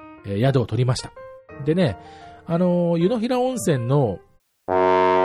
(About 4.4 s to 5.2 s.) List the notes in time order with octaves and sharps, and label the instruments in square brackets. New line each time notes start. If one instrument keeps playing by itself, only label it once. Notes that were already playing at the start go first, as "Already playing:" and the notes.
[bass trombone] F#2